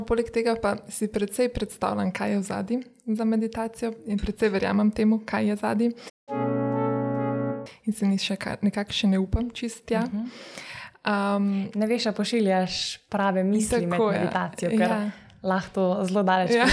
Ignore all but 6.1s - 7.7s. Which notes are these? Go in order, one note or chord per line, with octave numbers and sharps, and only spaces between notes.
B2 A3 C#4 G#4
A4
G#4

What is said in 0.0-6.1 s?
Poleg tega pa si predvsej predstavljam, kaj je v zadnji za meditacijo in predvsej verjamem temu, kaj je zadnji